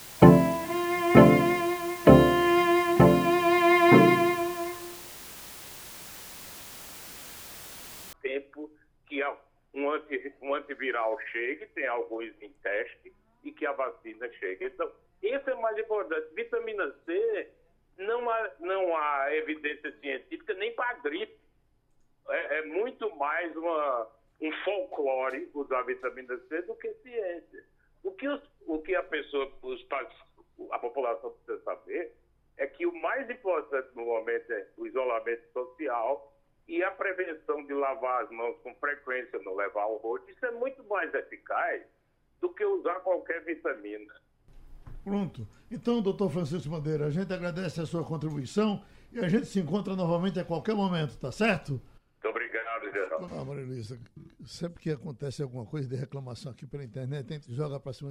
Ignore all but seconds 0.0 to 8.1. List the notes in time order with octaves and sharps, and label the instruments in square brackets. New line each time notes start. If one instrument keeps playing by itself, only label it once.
[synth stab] D2 C3 F3 A3 D4 [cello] E4
[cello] F4
[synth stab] D2 C3 F3 A3 D4
[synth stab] D2 C3 F3 A3 D4 [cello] F4
[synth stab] D2 C3 F3 A3 D4 [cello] F4
[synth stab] C3 D#3 F#3 A3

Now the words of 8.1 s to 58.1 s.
tempo que um, anti, um antiviral chegue, tem alguns em teste, e que a vacina chegue. Então, isso é mais importante. Vitamina C, não há, não há evidência científica nem para gripe. É, é, muito mais uma, um folclore usar vitamina C do que ciência. O que, os, o que a pessoa, os, a população precisa saber é que o mais importante no momento é o isolamento social e a prevenção de lavar as mãos com frequência, não levar o rosto. Isso é muito mais eficaz do que usar qualquer vitamina. Pronto. Então, doutor Francisco Madeira, a gente agradece a sua contribuição e a gente se encontra novamente a qualquer momento, tá certo? Muito obrigado, Geraldo. Ah, Maria Luísa, sempre que acontece alguma coisa de reclamação aqui pela internet, a gente joga para cima